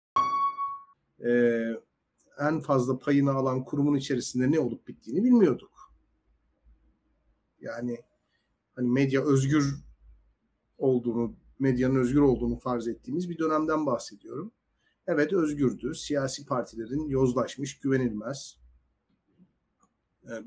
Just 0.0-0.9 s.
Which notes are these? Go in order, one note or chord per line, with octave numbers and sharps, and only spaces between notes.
C#6